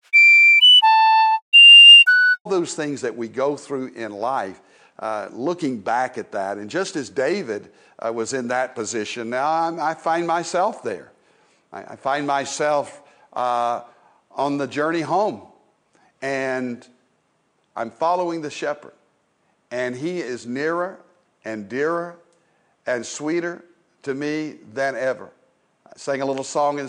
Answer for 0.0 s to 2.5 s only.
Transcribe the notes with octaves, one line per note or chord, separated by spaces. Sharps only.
D7
F#7
A5
F7
F#6